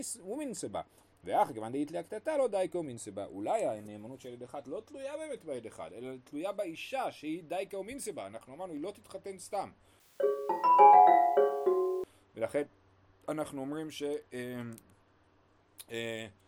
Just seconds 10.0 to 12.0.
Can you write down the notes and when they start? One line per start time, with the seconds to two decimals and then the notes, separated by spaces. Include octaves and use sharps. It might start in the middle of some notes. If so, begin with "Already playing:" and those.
10.20 G#4 C#5
10.49 F4 A5
10.64 B5
10.79 G#4 C#5 G#5
10.93 F#5
11.07 F4 F5
11.37 G#4 C#5
11.66 F#4